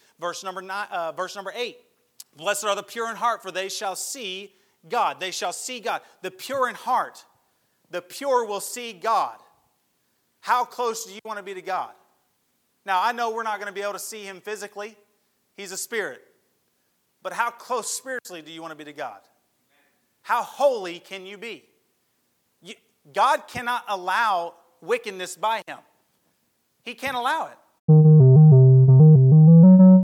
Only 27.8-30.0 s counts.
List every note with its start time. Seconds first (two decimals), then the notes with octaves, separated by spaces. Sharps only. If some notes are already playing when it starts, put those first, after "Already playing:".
27.88 D#3
28.04 D#3
28.20 C3
28.36 D#3
28.52 C3
28.88 C3
29.00 D#3
29.15 C3
29.32 D#3
29.47 E3
29.63 F#3
29.79 F#3